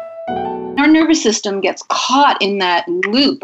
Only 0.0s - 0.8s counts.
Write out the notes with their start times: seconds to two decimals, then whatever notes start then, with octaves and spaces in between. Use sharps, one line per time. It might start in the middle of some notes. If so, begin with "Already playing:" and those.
Already playing: E5
0.27 E2 B2 F#3 A3 F#5
0.36 G5
0.45 A5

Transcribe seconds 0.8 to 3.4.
our nervous system gets caught in that loop